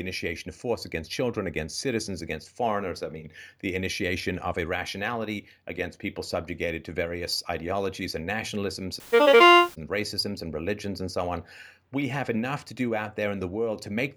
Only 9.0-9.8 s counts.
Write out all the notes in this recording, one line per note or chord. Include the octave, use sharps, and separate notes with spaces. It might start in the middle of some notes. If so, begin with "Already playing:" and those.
A#3
D4
C#4
A#3
F4